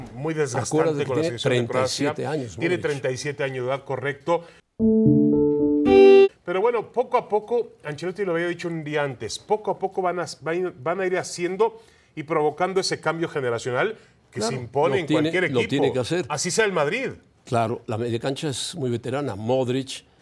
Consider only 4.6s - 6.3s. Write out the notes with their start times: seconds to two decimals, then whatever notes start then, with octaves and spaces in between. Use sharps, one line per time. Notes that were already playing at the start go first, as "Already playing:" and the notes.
4.79 A3
5.06 D3
5.33 A4
5.59 D4
5.86 B3 G4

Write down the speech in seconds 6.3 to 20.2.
Pero bueno, poco a poco, Ancelotti lo había dicho un día antes, poco a poco van a, van a ir haciendo y provocando ese cambio generacional que Claro, se impone lo en tiene- cualquier lo equipo. tiene que hacer. Así sea el Madrid. Claro, la media cancha es muy veterana. Modric,